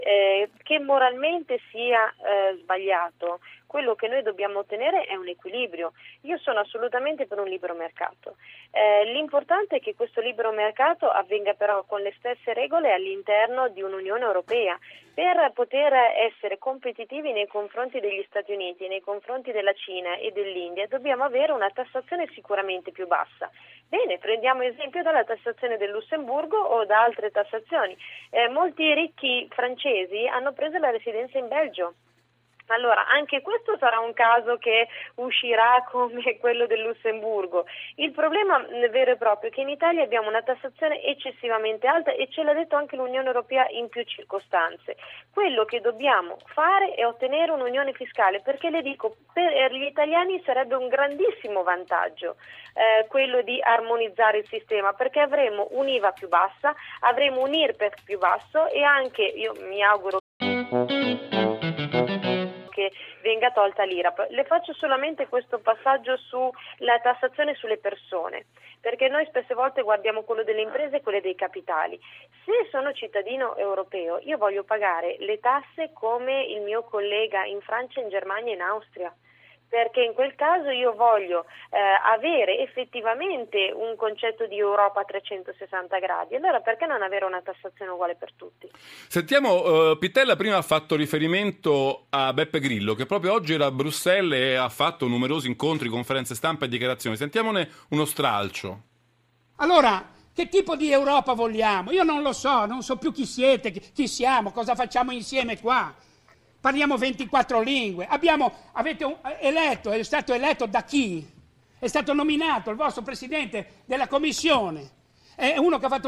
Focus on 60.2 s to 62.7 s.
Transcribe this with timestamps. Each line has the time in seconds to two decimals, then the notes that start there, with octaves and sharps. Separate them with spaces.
60.42 G2 B3
60.72 B2
60.90 C#4
61.02 A2 B3
61.32 A2 G3
61.63 E3
61.78 D3
61.93 B2 E3
62.09 G3
62.24 B2 F#3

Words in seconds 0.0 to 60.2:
eh, che moralmente sia eh, sbagliato, quello che noi dobbiamo ottenere è un equilibrio. Io sono assolutamente per un libero mercato. Eh, l'importante è che questo libero mercato avvenga però con le stesse regole all'interno di un'Unione Europea per poter essere competitivi nei confronti degli Stati Uniti, nei confronti della Cina e dell'India dobbiamo avere una tassazione sicuramente più bassa. Bene, prendiamo esempio dalla tassazione del Lussemburgo o da altre tassazioni. Eh, molti ricchi francesi hanno preso la residenza in Belgio allora, anche questo sarà un caso che uscirà come quello del Lussemburgo. Il problema vero e proprio è che in Italia abbiamo una tassazione eccessivamente alta e ce l'ha detto anche l'Unione Europea in più circostanze. Quello che dobbiamo fare è ottenere un'unione fiscale, perché le dico, per gli italiani sarebbe un grandissimo vantaggio eh, quello di armonizzare il sistema, perché avremo un'IVA più bassa, avremo un IRPEF più basso e anche, io mi auguro